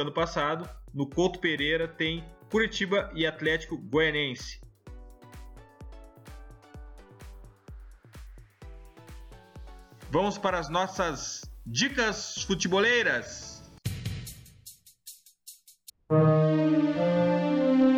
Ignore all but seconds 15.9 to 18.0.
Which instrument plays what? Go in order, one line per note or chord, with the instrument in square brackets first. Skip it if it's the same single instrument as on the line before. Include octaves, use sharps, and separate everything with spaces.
[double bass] D#3 [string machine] D#4
[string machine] D4
[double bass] F3
[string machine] C4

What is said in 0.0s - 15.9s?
ano passado, no Couto Pereira, tem Curitiba e Atlético Goianense. Vamos para as nossas Dicas futeboleiras.